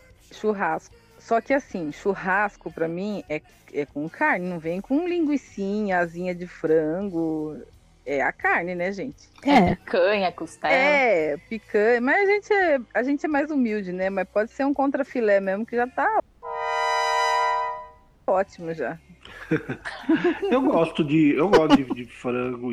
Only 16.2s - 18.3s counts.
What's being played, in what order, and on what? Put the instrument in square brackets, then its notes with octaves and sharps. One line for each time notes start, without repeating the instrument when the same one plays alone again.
[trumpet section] A#4 D#5 F5 G5 B5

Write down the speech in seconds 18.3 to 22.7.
ótimo já. eu gosto de, eu gosto de, de frango